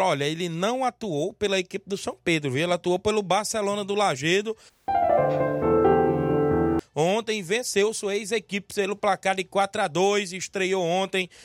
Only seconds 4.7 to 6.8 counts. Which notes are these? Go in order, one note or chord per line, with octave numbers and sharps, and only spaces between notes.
G5
F5
E5
D5
D3 C5
D3 C5
E2 A4
E2 G4
D3
D3
E2